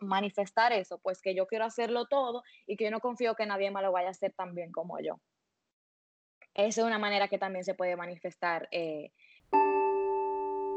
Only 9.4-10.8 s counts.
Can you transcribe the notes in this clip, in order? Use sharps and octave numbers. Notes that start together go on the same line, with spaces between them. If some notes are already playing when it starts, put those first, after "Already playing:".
D4 G4 A5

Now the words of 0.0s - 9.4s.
manifestar eso? Pues que yo quiero hacerlo todo y que yo no confío que nadie más lo vaya a hacer tan bien como yo. Esa es una manera que también se puede manifestar eh,